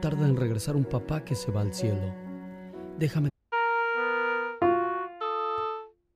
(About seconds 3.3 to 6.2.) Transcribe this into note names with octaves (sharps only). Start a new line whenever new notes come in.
A#4 A#5
B3
F4 F#4
A4 D#6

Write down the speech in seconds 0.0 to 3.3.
tarda en regresar un papá que se va al cielo? Déjame